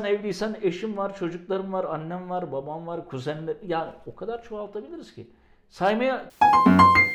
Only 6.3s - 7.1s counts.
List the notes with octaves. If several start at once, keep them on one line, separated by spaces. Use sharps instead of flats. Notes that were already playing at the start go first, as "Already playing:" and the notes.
G#5
C6
F#2
C6
C7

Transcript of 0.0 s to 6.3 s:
evliysen eşim var, çocuklarım var, annem var, babam var, kuzenler. Yani o kadar çoğaltabiliriz ki. Saymaya